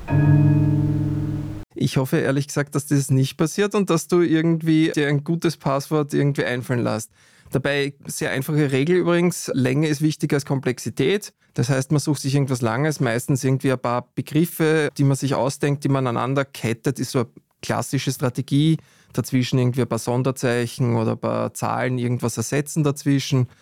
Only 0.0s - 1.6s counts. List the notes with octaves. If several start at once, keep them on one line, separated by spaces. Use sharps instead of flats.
G#2 D3 G#6 D#7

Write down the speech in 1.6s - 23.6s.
Ich hoffe ehrlich gesagt, dass das nicht passiert und dass du irgendwie dir ein gutes Passwort irgendwie einfallen lässt. Dabei sehr einfache Regel übrigens, Länge ist wichtiger als Komplexität. Das heißt, man sucht sich irgendwas Langes, meistens irgendwie ein paar Begriffe, die man sich ausdenkt, die man aneinander kettet, ist so eine klassische Strategie. Dazwischen irgendwie ein paar Sonderzeichen oder ein paar Zahlen, irgendwas ersetzen dazwischen.